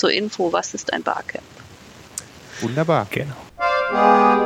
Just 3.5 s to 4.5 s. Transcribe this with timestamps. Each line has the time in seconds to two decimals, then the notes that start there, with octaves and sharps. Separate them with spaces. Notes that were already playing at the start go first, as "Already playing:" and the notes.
3.60 C5 D5 F5
3.91 G#3 B3 G4 G#4